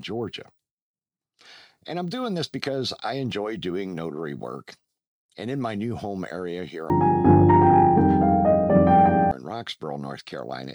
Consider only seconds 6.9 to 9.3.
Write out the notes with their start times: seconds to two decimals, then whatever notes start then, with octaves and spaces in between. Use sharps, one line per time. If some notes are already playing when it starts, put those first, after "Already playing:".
Already playing: G1 G2 F3 A#5
7.01 G#5
7.24 G1 G2 F3 G#5
7.49 A#5
7.61 G5
7.72 G#5
7.96 F2 D#3 G3 G5
8.21 F5
8.45 D#5
8.69 F2 D#3 G3 D5
8.87 G5
9.06 G5